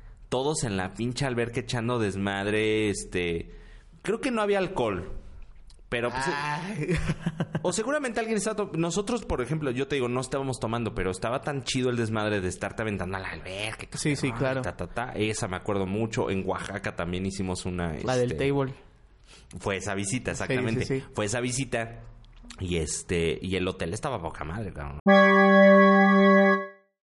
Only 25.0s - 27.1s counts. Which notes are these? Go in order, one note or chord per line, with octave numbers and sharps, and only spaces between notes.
G3 G4 D5 C#6 G#6 B6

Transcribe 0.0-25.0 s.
todos en la pinche alberca echando desmadre, este... Creo que no había alcohol. Pero pues... O seguramente alguien to- Nosotros, por ejemplo, yo te digo, no estábamos tomando, pero estaba tan chido el desmadre de estarte aventando a la alberca. Sí, sí, claro. ta, ta, ta. Esa me acuerdo mucho. En Oaxaca también hicimos una... La del este, table. Fue esa visita, exactamente. Sí, sí, sí. Fue esa visita. Y este, y el hotel estaba poca madre, cabrón.